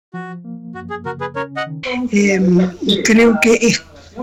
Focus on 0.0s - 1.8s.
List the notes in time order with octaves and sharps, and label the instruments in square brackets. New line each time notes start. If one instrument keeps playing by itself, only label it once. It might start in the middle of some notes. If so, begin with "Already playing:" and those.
[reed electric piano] F3 [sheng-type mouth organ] F#4
[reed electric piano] A#3
[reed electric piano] F#2 [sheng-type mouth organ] F#4
[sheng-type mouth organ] G#4
[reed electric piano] C#3 [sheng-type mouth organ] F#4 A#4
[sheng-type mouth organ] G#4 B4
[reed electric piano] C#4 [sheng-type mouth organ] A#4 C#5
[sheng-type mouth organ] D#5 F#5
[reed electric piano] D#3